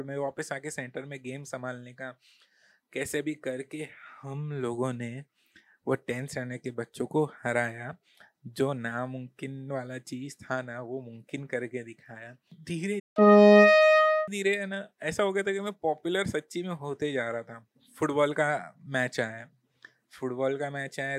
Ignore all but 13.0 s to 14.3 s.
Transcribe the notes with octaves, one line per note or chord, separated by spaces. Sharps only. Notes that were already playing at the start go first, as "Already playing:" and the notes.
G#3 D#5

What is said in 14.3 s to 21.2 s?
धीरे है ना, ऐसा हो गया था कि मैं पॉपुलर सच्ची में होते जा रहा था। फुटबॉल का मैच आया। फुटबॉल का मैच आया